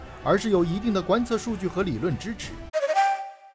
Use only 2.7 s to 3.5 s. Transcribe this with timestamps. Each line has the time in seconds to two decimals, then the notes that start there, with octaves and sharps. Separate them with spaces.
2.74 D#5
2.81 C#5
2.88 D#5
2.95 G5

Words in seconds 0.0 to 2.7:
而是有一定的观测数据和理论支持。